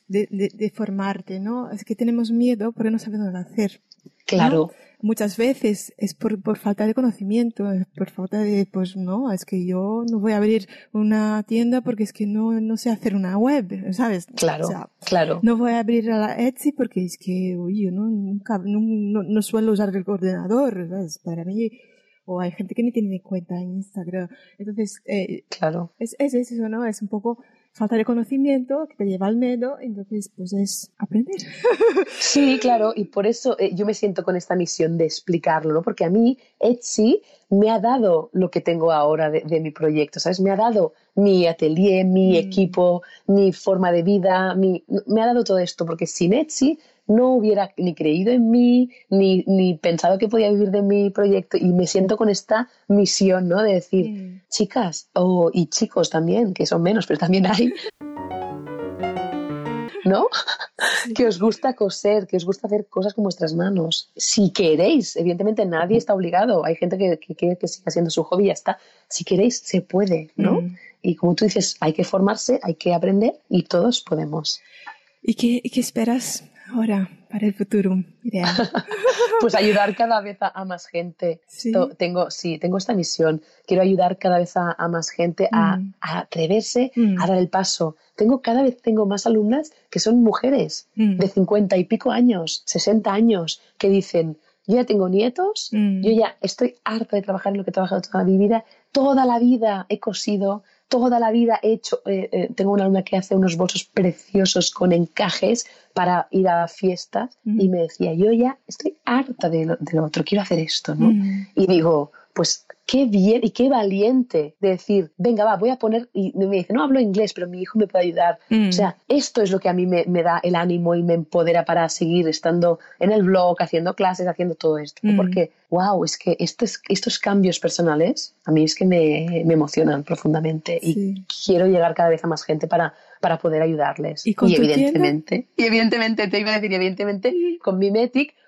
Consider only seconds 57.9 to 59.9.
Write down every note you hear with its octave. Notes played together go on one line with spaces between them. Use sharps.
D4
F#2 A#5
F#3 F#5
G#5
D3
D4 B4
A#4
F#2
F#3 F5
F3 F#5
D4
D3
A#3 A#5